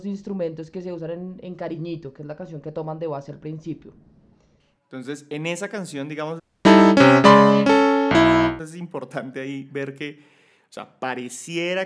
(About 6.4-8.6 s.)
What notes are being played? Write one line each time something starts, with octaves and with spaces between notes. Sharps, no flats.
G3 D#4 E4 A4
C3 C#4
C#3 G#3 D5 B5 C6
C#4 A4
B1 E4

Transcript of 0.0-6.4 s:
instrumentos que se usan en, en Cariñito, que es la canción que toman de base al principio. Entonces, en esa canción, digamos,